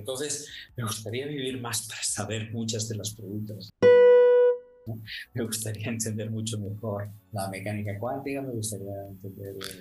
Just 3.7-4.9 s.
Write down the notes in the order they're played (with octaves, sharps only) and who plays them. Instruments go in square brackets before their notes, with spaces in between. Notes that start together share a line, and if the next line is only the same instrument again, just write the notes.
[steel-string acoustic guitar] B4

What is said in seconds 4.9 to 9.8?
¿no? Me gustaría entender mucho mejor la mecánica cuántica, me gustaría entender